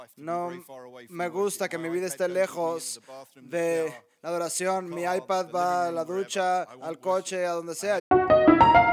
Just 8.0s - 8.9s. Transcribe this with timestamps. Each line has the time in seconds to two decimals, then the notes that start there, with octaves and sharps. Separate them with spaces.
8.11 F#4
8.30 D#5
8.48 E4
8.61 A#5
8.75 F5